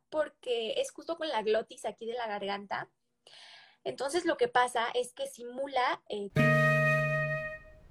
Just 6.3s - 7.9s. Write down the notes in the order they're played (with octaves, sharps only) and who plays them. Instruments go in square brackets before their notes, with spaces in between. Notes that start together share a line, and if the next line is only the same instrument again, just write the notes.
[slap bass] D3 A#3 [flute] D#5